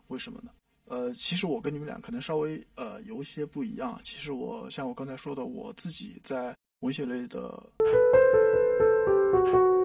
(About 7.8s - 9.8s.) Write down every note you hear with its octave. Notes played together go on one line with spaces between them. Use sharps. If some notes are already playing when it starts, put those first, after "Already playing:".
Already playing: A4
B4
C5
A4
B4
A4
G4
F#4
F#4